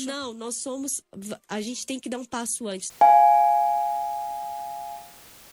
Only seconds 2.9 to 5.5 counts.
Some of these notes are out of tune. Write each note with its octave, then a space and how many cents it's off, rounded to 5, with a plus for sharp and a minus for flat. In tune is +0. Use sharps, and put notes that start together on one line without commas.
F5 +0 G#5 +0